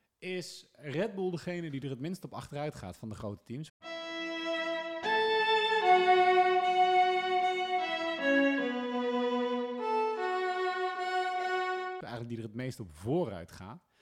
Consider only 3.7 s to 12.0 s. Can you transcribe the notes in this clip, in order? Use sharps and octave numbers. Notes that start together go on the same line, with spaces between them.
E4 E5
A4 A5
F#4 F#5
F#4 F#5
F#4 F#5
E4 E5
C#4 C#5
B3 B4
A4 A5
F#4 F#5
F#4 F#5
F#4 F#5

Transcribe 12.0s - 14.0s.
Eigenlijk die er het meest op vooruit gaat.